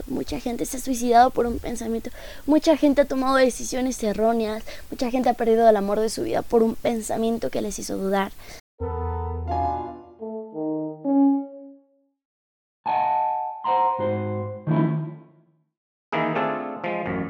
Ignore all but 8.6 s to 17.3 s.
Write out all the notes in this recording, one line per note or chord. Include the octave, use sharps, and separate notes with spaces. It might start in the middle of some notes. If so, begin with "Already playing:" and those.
E2 B3 A4 A#4
B2 D4 F4 F5 G#5
A3
D#3
C#4
D#5 F#5 G#5 A5
C5 D5 F#5 A#5 C6
G#2 F#4 C5
D#3 F3 A3 C#4 E4
D#3 E3 A#3 E4 G#4
A3 C4 D4 F4 G#4 A4
F3 G#3
A1 F#2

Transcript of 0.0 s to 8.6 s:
Mucha gente se ha suicidado por un pensamiento. Mucha gente ha tomado decisiones erróneas. Mucha gente ha perdido el amor de su vida por un pensamiento que les hizo dudar.